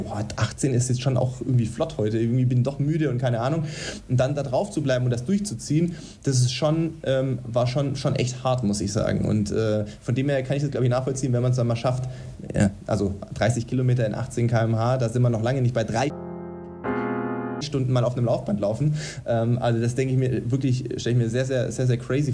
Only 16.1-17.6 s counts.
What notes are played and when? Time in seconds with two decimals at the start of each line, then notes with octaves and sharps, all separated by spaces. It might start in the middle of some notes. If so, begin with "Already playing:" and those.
Already playing: F2 C3 F3 G#3 C4
16.84 B2 G#3 C4 F4 G#4